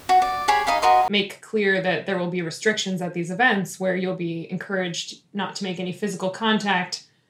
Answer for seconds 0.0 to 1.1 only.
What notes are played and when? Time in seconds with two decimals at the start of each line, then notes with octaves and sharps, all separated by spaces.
0.09 F#4
0.22 D5
0.48 G4 G#4 C#5 B5
0.67 D#4 D#5 F5 B5
0.82 F#4 A#4 D#5 C6